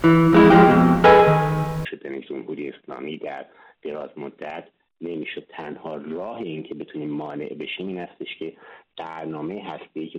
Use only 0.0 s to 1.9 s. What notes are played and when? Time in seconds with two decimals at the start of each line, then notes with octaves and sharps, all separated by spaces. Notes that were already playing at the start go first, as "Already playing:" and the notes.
0.04 E3
0.33 F2 G#3 E4
0.50 F3 F#3 G#3 G4
0.67 F2 B2
1.04 G#4 A4 B4 D#5 G#5
1.27 D#3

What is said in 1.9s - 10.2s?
شدن جمهوری اسلامی در دراز مدت نمی‌شد تنها راه این که بتونیم مانع بشیم این هستش که برنامه هسته که